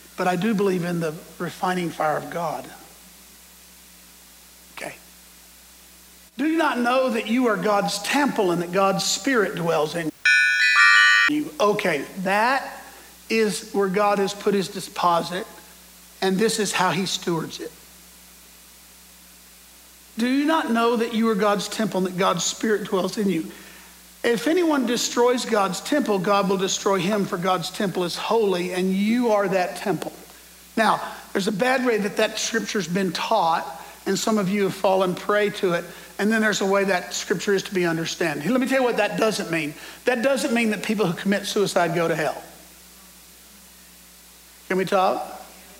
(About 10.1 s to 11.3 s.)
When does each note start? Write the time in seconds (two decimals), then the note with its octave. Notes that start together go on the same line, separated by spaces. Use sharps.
10.25 F#6 G#6 A6 D7 D#7
10.60 A6 B6 D#7
10.76 D6 F6 F#6 A6 A#6 D7
10.94 F#6 A6 A#6 F#7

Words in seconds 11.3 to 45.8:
you? Okay, that is where God has put his deposit, and this is how he stewards it. Do you not know that you are God's temple and that God's Spirit dwells in you? If anyone destroys God's temple, God will destroy him, for God's temple is holy, and you are that temple. Now, there's a bad way that that scripture's been taught, and some of you have fallen prey to it. And then there's a way that scripture is to be understood. Let me tell you what that doesn't mean. That doesn't mean that people who commit suicide go to hell. Can we talk?